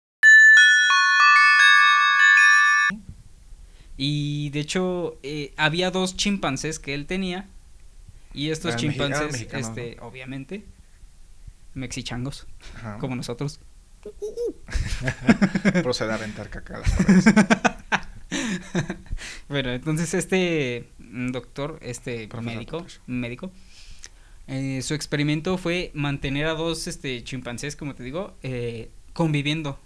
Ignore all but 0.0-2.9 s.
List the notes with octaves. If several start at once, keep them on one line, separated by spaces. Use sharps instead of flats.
A6
F#6
C#6
D6
C#7
G#6
A6
D#7